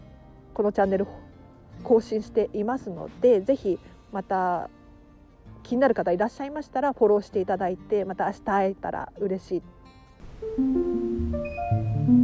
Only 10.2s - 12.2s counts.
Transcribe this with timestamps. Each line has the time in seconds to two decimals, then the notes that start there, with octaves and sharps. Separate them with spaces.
10.42 A4
10.58 C4
10.75 F4
10.94 A#3
11.18 D#2
11.33 D5
11.45 D#7
11.57 F5
11.71 A2
11.94 D3
12.08 B3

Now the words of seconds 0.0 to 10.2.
このチャンネル更新していますのでぜひまた気になる方いらっしゃいましたらフォローしていただいてまた明日会えたら嬉しい